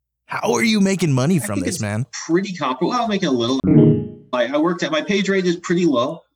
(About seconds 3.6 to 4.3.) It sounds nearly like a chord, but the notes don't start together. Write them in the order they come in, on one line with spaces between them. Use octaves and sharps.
F#2 D#3 D3 A#2 G#3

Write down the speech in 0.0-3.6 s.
How are you making money from this, it's man? Pretty comparable. Well, I'm making a little.